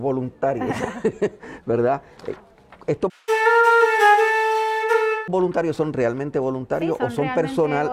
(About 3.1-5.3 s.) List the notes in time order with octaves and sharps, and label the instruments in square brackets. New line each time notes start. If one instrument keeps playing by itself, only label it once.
[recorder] A4
A#4
A#4
A4
G#4
A4
A#4
A4